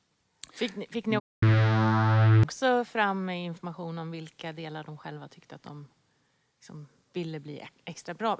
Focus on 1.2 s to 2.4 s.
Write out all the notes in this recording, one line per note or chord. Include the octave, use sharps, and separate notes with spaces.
A2